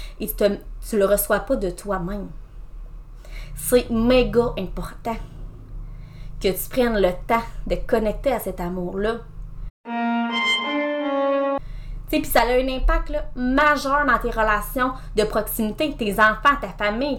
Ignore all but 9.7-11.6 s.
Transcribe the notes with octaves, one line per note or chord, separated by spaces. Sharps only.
A#3
C6
D4
C#4